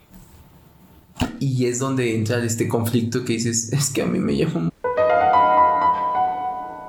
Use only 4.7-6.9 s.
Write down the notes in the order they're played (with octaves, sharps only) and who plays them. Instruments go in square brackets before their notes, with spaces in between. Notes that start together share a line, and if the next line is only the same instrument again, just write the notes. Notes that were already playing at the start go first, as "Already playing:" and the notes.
[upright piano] B4
D#5
F5
F#5
B5
B5
B5
F#5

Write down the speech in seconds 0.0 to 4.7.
Y es donde entra este conflicto que dices, es que a mí me llama un